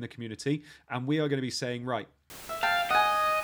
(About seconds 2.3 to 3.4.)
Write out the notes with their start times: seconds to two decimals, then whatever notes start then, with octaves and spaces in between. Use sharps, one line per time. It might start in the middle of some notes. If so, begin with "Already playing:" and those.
2.49 E5
2.63 F5 G5 A5
2.90 D#5 F#5 G#5